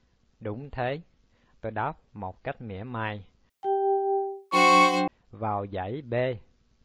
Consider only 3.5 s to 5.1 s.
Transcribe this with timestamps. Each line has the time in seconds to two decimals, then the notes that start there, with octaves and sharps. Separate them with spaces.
3.63 G4 G5
4.53 F#3 D4 F#4 C5 G5 C#6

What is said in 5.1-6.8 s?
vào dãy B.